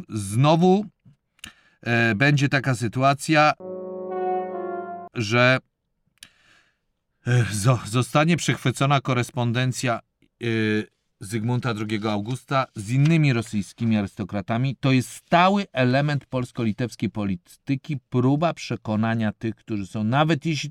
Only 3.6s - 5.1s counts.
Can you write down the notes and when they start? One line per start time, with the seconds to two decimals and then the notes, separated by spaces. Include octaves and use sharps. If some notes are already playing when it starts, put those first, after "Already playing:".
Already playing: G#2 F#3
4.09 F#4
4.50 F4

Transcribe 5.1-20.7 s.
że e, zo- zostanie przechwycona korespondencja e, Zygmunta II Augusta z innymi rosyjskimi arystokratami. To jest stały element polsko-litewskiej polityki, próba przekonania tych, którzy są, nawet jeśli